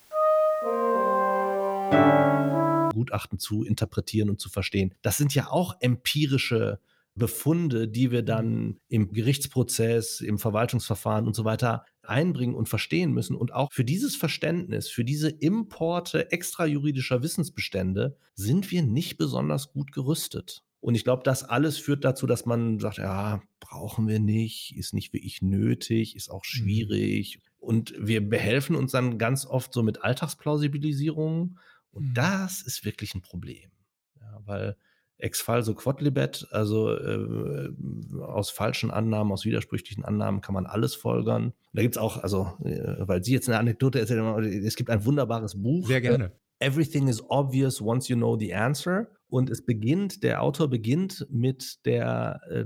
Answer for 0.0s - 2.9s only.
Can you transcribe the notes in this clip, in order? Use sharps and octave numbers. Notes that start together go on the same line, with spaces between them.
D#5
A#3 C5
G3
D3 C#4 E5
E4